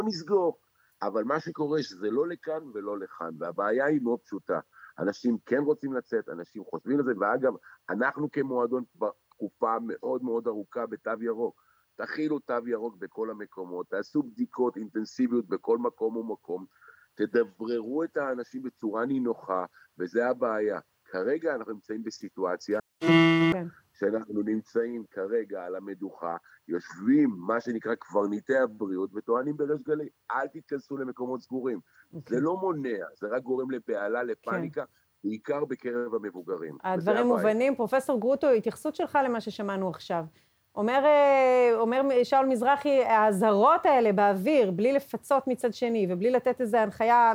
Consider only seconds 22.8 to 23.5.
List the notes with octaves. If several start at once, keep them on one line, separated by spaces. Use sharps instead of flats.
E3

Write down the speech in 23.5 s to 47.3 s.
כן. שאנחנו נמצאים כרגע על המדוכה, יושבים מה שנקרא קברניטי הבריאות וטוענים בריש גלי, אל תתכנסו למקומות סגורים. Okay. אוקיי. זה לא מונע, זה רק גורם לבהלה, לפאניקה. כן. בעיקר בקרב המבוגרים. הדברים מובנים. פרופסור גרוטו, התייחסות שלך למה ששמענו עכשיו. אומר, אה, אומר שאול מזרחי, האזהרות האלה באוויר, בלי לפצות מצד שני ובלי לתת איזו הנחיה